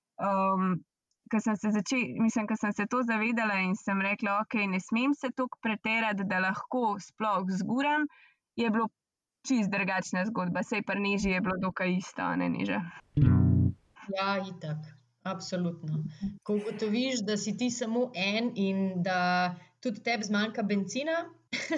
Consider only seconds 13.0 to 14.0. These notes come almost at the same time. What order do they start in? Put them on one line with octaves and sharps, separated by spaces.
D3 B2 F#2